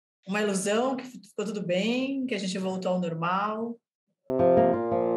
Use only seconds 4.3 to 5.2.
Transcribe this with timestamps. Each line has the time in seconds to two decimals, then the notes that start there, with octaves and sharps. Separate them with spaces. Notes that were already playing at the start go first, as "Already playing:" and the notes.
Already playing: C3
4.39 F3
4.57 A#3
4.74 A#2 F4
4.91 F3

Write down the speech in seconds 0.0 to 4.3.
uma ilusão, que ficou tudo bem, que a gente voltou ao normal.